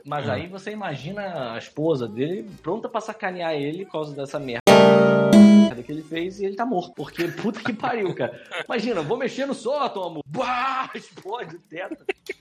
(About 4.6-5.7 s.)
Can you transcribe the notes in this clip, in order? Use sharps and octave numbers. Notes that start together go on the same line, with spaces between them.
C#3 G3 A3 A#4 D#5
G#3 E4